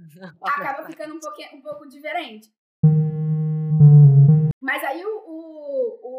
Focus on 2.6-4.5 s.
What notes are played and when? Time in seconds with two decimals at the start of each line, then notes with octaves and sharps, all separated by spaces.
2.83 D#3
3.80 D3
4.04 C#3
4.28 D#3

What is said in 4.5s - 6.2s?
Mas aí o, o,